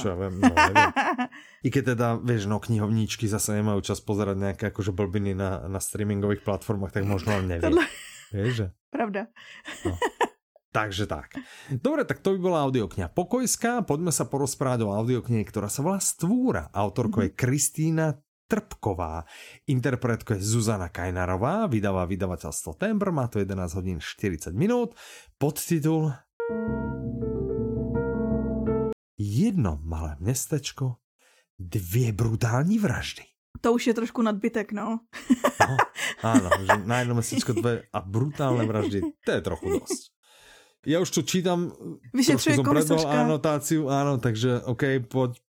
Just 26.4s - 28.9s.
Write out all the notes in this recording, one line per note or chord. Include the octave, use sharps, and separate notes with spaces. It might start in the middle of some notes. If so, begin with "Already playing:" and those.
Already playing: A#4
A3
C2
C2
A#2
C2 A4
C2 G4
A4
A#2
C2
C2 A#4
A3
C2
A3
C2 A4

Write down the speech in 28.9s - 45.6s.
Jedno malé městečko, dvě brutální vraždy. To už je trošku nadbytek, no. no áno, že na jedno městečko dvě a brutálne vraždy, to je trochu dosť. Ja už tu čítam, Vyšetřuje som predal anotáciu, áno, takže OK, poď,